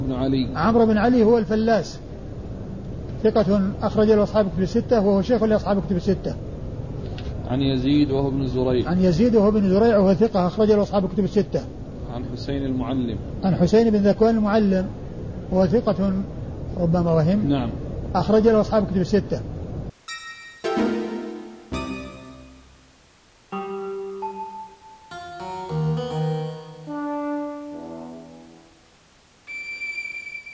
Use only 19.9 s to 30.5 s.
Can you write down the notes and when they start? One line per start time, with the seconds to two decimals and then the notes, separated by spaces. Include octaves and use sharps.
20.08 E6 A#6 D7
20.64 F4 G4 A4 E5 G5 E6
20.77 A3 B3 D#4 F4 A#4
21.72 C2 C3 D5 D#6 D#7
23.52 G3 G5 C#6 D#6
24.22 A5
25.11 F4
25.40 F#3
25.69 D#2
25.97 B3
26.11 D#3
26.87 D4
27.72 E2
29.48 D7